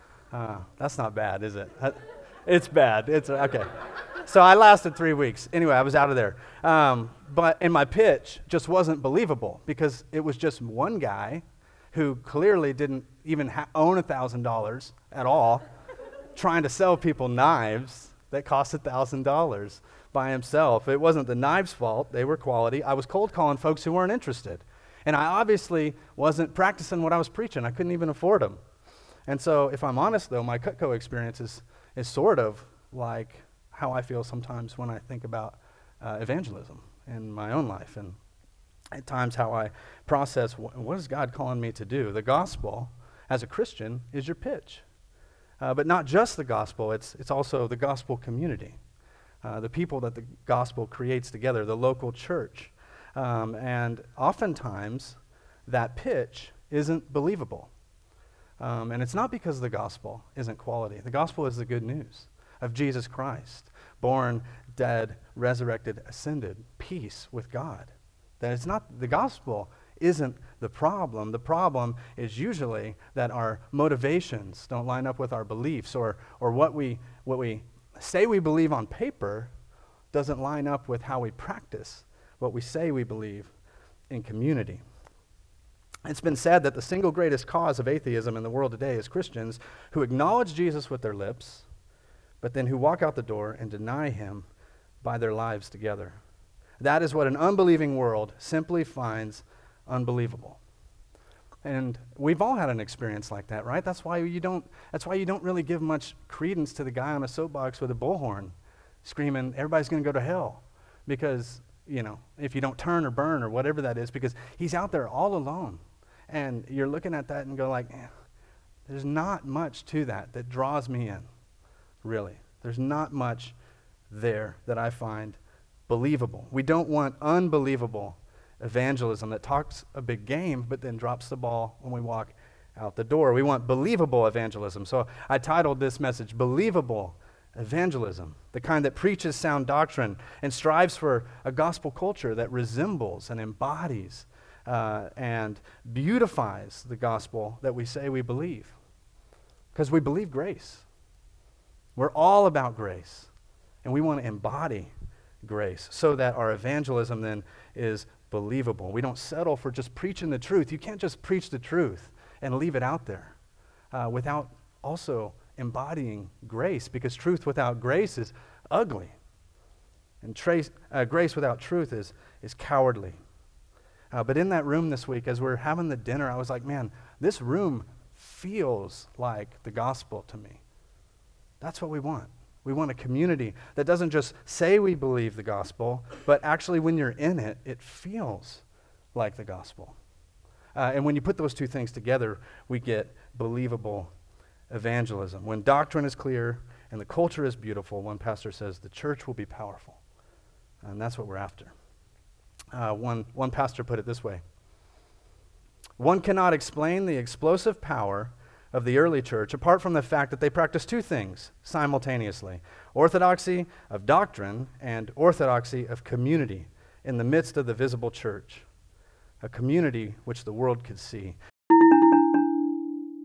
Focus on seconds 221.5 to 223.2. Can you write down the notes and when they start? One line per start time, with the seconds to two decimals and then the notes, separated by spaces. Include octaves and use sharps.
221.70 E4
221.81 E4
221.91 D4
222.02 E4
222.12 D4
222.34 D4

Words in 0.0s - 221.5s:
Uh, that's not bad, is it? It's bad. It's okay. So I lasted three weeks. Anyway, I was out of there. Um, but and my pitch just wasn't believable because it was just one guy who clearly didn't even ha- own a thousand dollars at all, trying to sell people knives that cost a thousand dollars by himself. It wasn't the knives' fault; they were quality. I was cold calling folks who weren't interested, and I obviously wasn't practicing what I was preaching. I couldn't even afford them. And so, if I'm honest, though, my Cutco experience is, is sort of like how I feel sometimes when I think about uh, evangelism in my own life, and at times how I process wh- what is God calling me to do. The gospel, as a Christian, is your pitch. Uh, but not just the gospel, it's, it's also the gospel community, uh, the people that the gospel creates together, the local church. Um, and oftentimes, that pitch isn't believable. Um, and it's not because the gospel isn't quality. The gospel is the good news of Jesus Christ, born, dead, resurrected, ascended, peace with God. That it's not the gospel isn't the problem. The problem is usually that our motivations don't line up with our beliefs or, or what, we, what we say we believe on paper doesn't line up with how we practice what we say we believe in community. It's been said that the single greatest cause of atheism in the world today is Christians who acknowledge Jesus with their lips, but then who walk out the door and deny him by their lives together. That is what an unbelieving world simply finds unbelievable. And we've all had an experience like that, right? That's why you don't, that's why you don't really give much credence to the guy on a soapbox with a bullhorn screaming, everybody's going to go to hell. Because, you know, if you don't turn or burn or whatever that is, because he's out there all alone. And you're looking at that and go like, eh, there's not much to that that draws me in, really. There's not much there that I find believable. We don't want unbelievable evangelism that talks a big game but then drops the ball when we walk out the door. We want believable evangelism. So I titled this message Believable Evangelism, the kind that preaches sound doctrine and strives for a gospel culture that resembles and embodies uh, and beautifies the gospel that we say we believe. Because we believe grace. We're all about grace, and we want to embody grace so that our evangelism then is believable. We don't settle for just preaching the truth. You can't just preach the truth and leave it out there uh, without also embodying grace, because truth without grace is ugly. And trace, uh, grace without truth is, is cowardly. Uh, but in that room this week, as we are having the dinner, I was like, man, this room feels like the gospel to me. That's what we want. We want a community that doesn't just say we believe the gospel, but actually, when you're in it, it feels like the gospel. Uh, and when you put those two things together, we get believable evangelism. When doctrine is clear and the culture is beautiful, one pastor says the church will be powerful. And that's what we're after. Uh, one, one pastor put it this way One cannot explain the explosive power of the early church apart from the fact that they practiced two things simultaneously orthodoxy of doctrine and orthodoxy of community in the midst of the visible church. A community which the world could see.